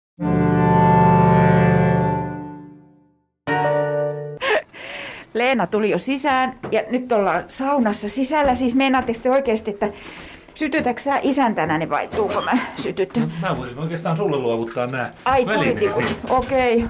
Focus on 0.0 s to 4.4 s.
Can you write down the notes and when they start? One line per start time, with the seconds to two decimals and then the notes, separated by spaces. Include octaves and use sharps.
0.20 D#2 B2 D3 F3 G#3 D4
3.47 D3 F#4 A#4
3.65 D5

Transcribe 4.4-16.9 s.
Leena tuli jo sisään ja nyt ollaan saunassa sisällä. Siis meinaatteko te oikeasti, että sytytätkö sä isäntänäni vai tuuko mä sytytty? Mä voisin oikeastaan sulle luovuttaa nämä Ai välineet, niin- okei.